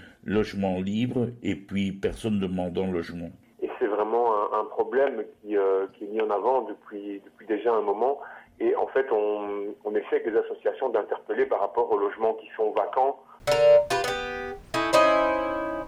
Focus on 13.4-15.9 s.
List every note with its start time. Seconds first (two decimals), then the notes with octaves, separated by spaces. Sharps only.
13.47 D3 A#4
13.90 F4 G4 B4
14.04 B3 G4
14.74 A3 D#4 E4 G#5
14.93 C#4 D#4 E4 C5